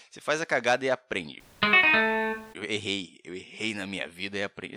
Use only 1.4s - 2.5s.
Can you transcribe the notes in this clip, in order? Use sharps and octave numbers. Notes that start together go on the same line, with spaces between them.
G#3
F#4
D#4
A3